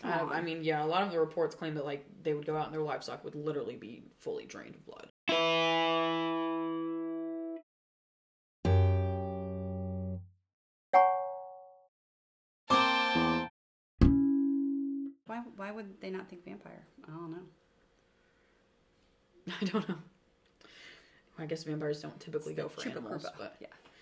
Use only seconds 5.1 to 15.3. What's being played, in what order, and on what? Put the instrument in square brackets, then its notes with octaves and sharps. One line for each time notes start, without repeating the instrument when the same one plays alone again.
[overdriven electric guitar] E4 B4
[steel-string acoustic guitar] F#2 G4
[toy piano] C#5 F#5 G#5 A#5 C#6
[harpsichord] A#3 C4 [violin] G5 A5 [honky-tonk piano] D6
[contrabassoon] E2
[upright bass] C#4 E4